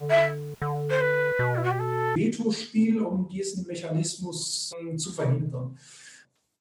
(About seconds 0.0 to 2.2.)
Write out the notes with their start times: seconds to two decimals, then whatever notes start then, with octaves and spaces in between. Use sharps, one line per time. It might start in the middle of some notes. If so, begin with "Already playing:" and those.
Already playing: D3
0.10 E5
0.62 D3
0.90 C5
1.00 B4
1.39 B2
1.55 E4
1.63 F#4
1.70 G4
1.79 A4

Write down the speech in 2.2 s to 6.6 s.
Vetospiel, um diesen Mechanismus äh, zu verhindern.